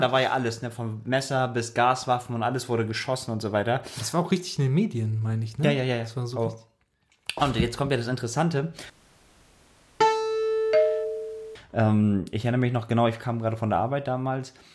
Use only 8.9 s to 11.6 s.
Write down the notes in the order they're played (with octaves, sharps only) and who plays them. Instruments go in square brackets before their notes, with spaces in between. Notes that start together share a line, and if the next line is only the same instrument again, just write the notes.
[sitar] A4 [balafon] A5
[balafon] D#5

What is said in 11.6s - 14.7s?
Ähm, ich erinnere mich noch genau, ich kam gerade von der Arbeit damals